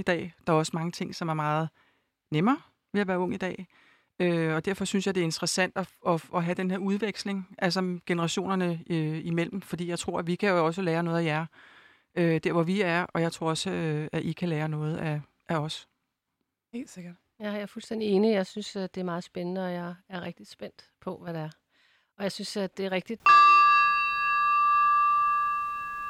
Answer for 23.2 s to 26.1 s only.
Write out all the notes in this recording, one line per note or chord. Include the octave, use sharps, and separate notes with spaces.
D6 G#6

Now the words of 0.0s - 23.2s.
i dag. Der er også mange ting, som er meget nemmere ved at være ung i dag. Øh, og derfor synes jeg, det er interessant at, at, at have den her udveksling, altså generationerne øh, imellem, fordi jeg tror, at vi kan jo også lære noget af jer, øh, der hvor vi er, og jeg tror også, øh, at I kan lære noget af, af os. Helt sikkert. Ja, jeg er fuldstændig enig. Jeg synes, at det er meget spændende, og jeg er rigtig spændt på, hvad det er. Og jeg synes, at det er rigtigt,